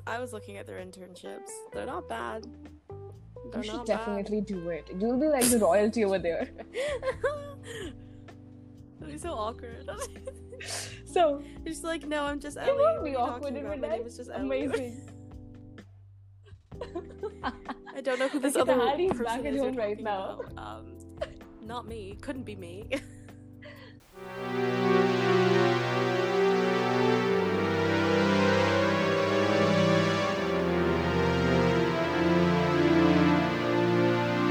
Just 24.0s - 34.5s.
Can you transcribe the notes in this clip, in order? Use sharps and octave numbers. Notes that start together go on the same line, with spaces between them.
B2 F#3 G4
F#4
F4
G4
B2 F#3
A4
G2 E3 G3 A#4
B4
C5
C#5
G#2 E3 G3
D5
E2 C3 F3
A#4
E4
F2 D3 F3
D4
D#4
A#2 F3 D4
D4
C4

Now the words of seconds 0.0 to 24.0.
I was looking at their internships. They're not bad. They're You should definitely do it. You'll be like the royalty over there. It'd be so awkward. So It's like, no, I'm just it Ellie. won't What be awkward talking in about? my My name life. is just Amazing. I don't know who this other person back is home right now. about. Um, not me. Couldn't be me.